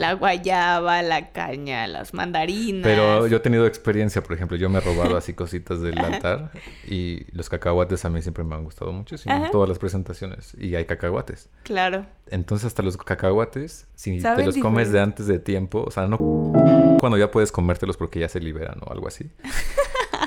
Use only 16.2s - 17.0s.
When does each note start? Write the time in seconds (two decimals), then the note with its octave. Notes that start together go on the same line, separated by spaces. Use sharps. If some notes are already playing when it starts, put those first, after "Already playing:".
Already playing: D#2 D#3 G#3
16.54 C#3 E3 G#3 C4 E5